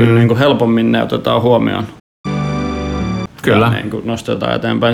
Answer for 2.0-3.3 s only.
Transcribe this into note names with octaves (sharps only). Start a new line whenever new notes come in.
D2 D3 G3 B3 D6
D6
A2 F#3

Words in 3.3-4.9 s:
Kyllä. Ja niin kuin nostetaan eteenpäin.